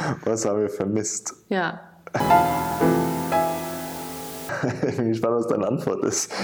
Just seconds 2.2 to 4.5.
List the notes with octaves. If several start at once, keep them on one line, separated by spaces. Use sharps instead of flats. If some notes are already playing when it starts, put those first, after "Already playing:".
Already playing: E1 D2 C3 E3 G#3 G#5 B5
F5 A5
F2 C3 E3 A3
E5 G#5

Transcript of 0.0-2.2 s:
was haben wir vermisst? Ja.